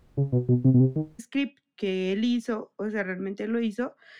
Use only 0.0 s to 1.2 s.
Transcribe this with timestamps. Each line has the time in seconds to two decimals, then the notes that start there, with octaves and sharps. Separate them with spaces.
0.17 C#3
0.32 B2
0.49 B2
0.65 C3
0.74 B2
0.80 C3
0.96 D#3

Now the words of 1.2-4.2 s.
script que él hizo, o sea, realmente lo hizo,